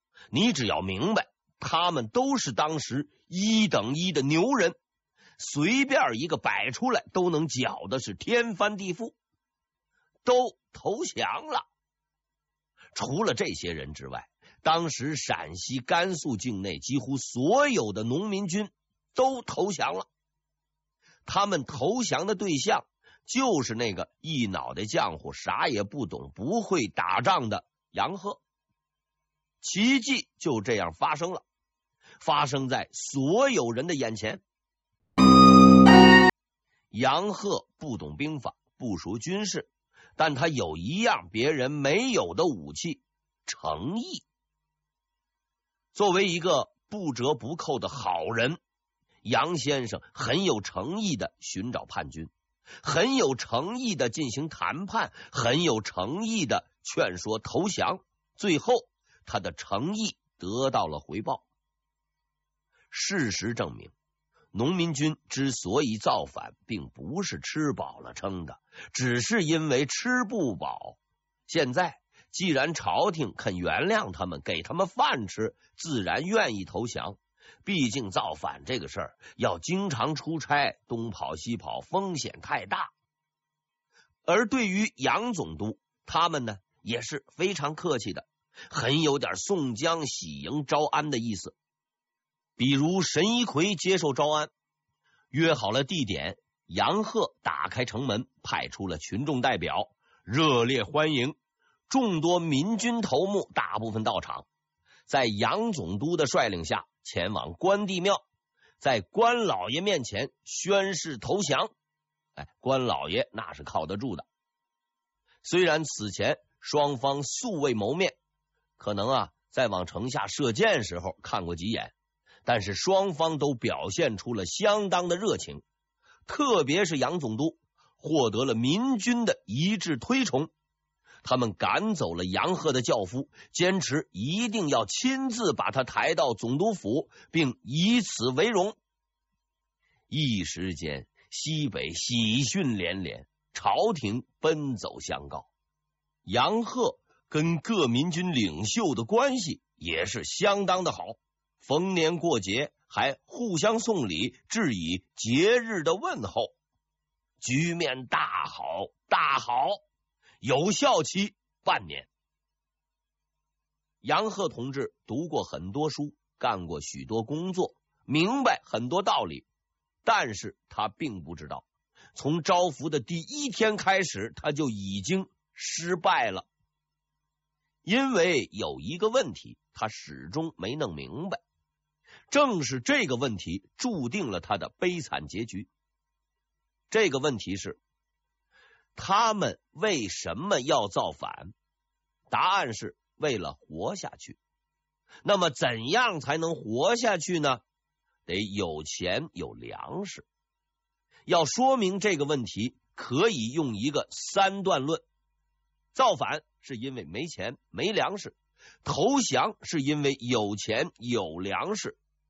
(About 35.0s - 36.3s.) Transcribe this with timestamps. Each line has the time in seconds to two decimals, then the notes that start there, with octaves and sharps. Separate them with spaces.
35.18 C2 D#6
35.86 F#4 A#5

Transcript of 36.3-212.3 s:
杨鹤不懂兵法，不熟军事，但他有一样别人没有的武器——诚意。作为一个不折不扣的好人，杨先生很有诚意的寻找叛军，很有诚意的进行谈判，很有诚意的劝说投降。最后，他的诚意得到了回报。事实证明，农民军之所以造反，并不是吃饱了撑的，只是因为吃不饱。现在既然朝廷肯原谅他们，给他们饭吃，自然愿意投降。毕竟造反这个事儿要经常出差，东跑西跑，风险太大。而对于杨总督，他们呢也是非常客气的，很有点宋江喜迎招安的意思。比如神一奎接受招安，约好了地点，杨鹤打开城门，派出了群众代表，热烈欢迎。众多民军头目大部分到场，在杨总督的率领下，前往关帝庙，在关老爷面前宣誓投降。哎，关老爷那是靠得住的。虽然此前双方素未谋面，可能啊在往城下射箭时候看过几眼，但是双方都表现出了相当的热情，特别是杨总督获得了民军的一致推崇。他们赶走了杨鹤的轿夫，坚持一定要亲自把他抬到总督府，并以此为荣。一时间，西北喜讯连连，朝廷奔走相告。杨鹤跟各民军领袖的关系也是相当的好，逢年过节还互相送礼，致以节日的问候，局面大好，大好。有效期半年。杨鹤同志读过很多书，干过许多工作，明白很多道理，但是他并不知道，从招福的第一天开始，他就已经失败了。因为有一个问题，他始终没弄明白，正是这个问题注定了他的悲惨结局。这个问题是。他们为什么要造反？答案是为了活下去。那么，怎样才能活下去呢？得有钱有粮食。要说明这个问题，可以用一个三段论：造反是因为没钱没粮食，投降是因为有钱有粮食。